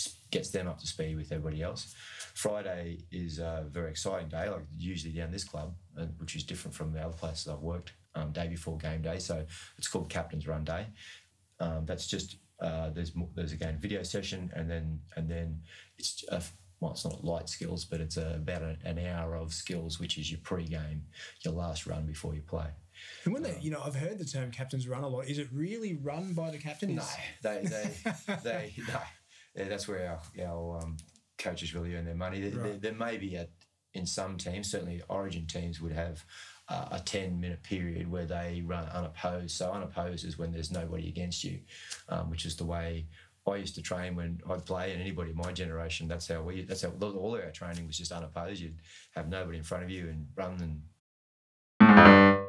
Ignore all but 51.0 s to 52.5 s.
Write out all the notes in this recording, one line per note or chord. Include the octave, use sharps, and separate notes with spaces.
A2
G#2
F2
G2